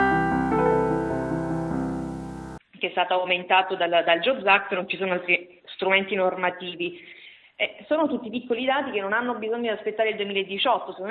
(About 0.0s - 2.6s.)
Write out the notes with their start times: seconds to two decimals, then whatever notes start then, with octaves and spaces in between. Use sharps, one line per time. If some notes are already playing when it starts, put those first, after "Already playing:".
Already playing: C2 G4
0.11 E3
0.31 C2
0.51 E3 A4
0.59 B4
0.66 A4
0.71 C3
0.90 E3
1.10 C3
1.31 E3
1.50 E3
1.71 C2